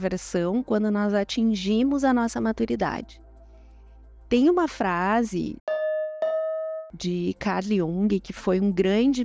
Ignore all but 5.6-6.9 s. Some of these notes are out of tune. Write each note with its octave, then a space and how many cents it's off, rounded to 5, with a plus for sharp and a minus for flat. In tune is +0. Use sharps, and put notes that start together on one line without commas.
D#5 -5
D#5 +40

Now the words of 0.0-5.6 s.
versão quando nós atingimos a nossa maturidade. Tem uma frase